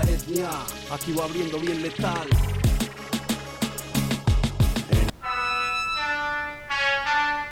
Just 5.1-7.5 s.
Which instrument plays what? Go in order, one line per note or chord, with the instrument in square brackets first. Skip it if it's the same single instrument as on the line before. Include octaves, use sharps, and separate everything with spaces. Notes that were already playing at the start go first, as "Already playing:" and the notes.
[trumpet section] B3 [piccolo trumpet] E6
[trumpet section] D4
C#4
D4